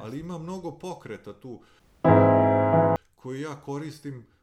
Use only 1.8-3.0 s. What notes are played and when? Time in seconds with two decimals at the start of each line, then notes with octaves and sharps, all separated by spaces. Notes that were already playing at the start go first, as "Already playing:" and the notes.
2.04 G#2 E3 C4 E4
2.73 E3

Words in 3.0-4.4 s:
koje ja koristim